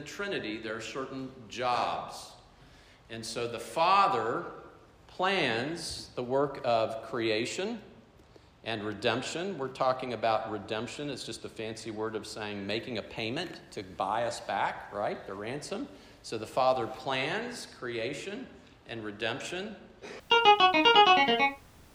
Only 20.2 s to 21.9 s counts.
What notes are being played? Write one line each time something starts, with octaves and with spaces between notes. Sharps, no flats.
A#4
G#4
F#4
D#4
A#4
G#4
F#4
C#4
A#3
C#4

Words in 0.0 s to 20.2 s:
trinity, there are certain jobs. And so the Father plans the work of creation and redemption. We're talking about redemption. It's just a fancy word of saying making a payment to buy us back, right? The ransom. So the Father plans creation and redemption.